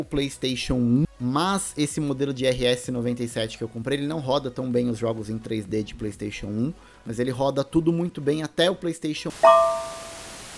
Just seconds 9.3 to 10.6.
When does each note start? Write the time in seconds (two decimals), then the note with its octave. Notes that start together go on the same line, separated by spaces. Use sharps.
9.43 E5 A#5 C6 D6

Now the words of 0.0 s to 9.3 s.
PlayStation 1, mas esse modelo de RS97 que eu comprei, ele não roda tão bem os jogos em 3D de PlayStation 1, mas ele roda tudo muito bem até o PlayStation